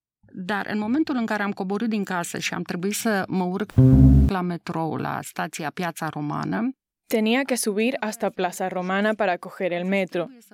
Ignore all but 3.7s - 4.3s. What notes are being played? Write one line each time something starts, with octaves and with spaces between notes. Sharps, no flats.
C3
C#2